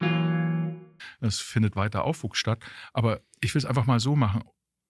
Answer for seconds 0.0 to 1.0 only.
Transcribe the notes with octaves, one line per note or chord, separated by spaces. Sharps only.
E3 F#3 A#3 F4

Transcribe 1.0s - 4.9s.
es findet weiter Aufwuchs statt. Aber ich will es einfach mal so machen